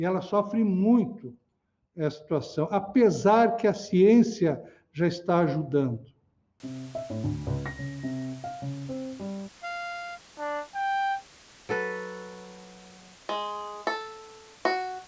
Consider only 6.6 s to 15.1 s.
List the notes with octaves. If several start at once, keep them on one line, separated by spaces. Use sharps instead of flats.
C3
E5
A2
D2
C#2
A#6
C#3
C3
F5
C#3
C4
G3
F5
D4
G5
F#3 A4 B4
G#3
A4
F#4